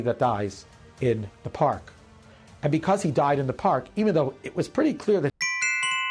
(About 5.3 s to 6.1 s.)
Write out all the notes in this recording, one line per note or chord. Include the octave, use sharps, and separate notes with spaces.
C6 B6 D7
F#6 C7 E7
C6 F#7
E7